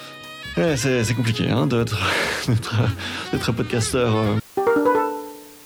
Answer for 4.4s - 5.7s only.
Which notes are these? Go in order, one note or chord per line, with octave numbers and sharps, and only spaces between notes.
G4
A#4
D4
B4
A4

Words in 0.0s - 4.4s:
Eh, c'est compliqué hein, d'être podcasteur